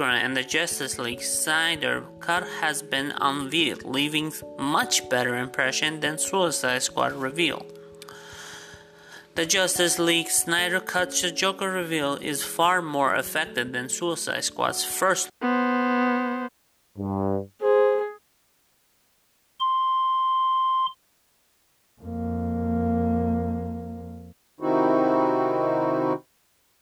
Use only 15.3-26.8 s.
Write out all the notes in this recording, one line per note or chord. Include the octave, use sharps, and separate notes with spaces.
B3 C5
G2
G#4 C5
C6
F2 A#3
C3 D#3 C4 D#4 E4 F#4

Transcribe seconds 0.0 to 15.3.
and the Justice League Snyder cut has been unveiled, leaving much better impression than Suicide Squad revealed. The Justice League Snyder Cut's Joker reveal is far more effective than Suicide Squad's first